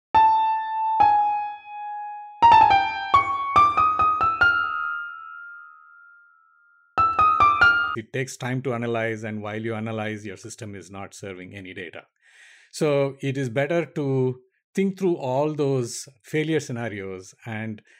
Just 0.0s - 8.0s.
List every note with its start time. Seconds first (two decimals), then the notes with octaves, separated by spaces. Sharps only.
0.15 A5
1.00 G#5
2.42 A#5
2.52 A5
2.61 G#5
2.70 G5
3.14 C#6
3.56 D6
3.77 D#6
3.99 D#6
4.21 E6
4.41 F6
6.98 E6
7.19 D#6
7.40 D6
7.61 F6